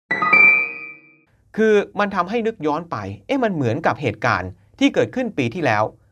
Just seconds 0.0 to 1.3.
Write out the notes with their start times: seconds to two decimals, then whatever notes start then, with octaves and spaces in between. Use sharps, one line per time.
0.11 B6
0.22 D#6
0.33 D7
0.44 D#7